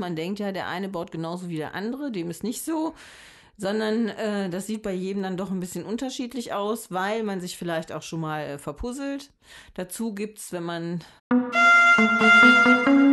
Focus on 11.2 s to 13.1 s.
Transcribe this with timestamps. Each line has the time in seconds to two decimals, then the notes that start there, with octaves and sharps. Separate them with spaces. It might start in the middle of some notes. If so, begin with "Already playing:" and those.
11.31 B3
11.54 F5
11.98 A3
12.20 A3 F5
12.43 B3
12.65 B3
12.87 C#4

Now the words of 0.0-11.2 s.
Man denkt ja, der eine baut genauso wie der andere, dem ist nicht so sondern äh, das sieht bei jedem dann doch ein bisschen unterschiedlich aus, weil man sich vielleicht auch schon mal äh, verpuzzelt. Dazu gibt's, wenn man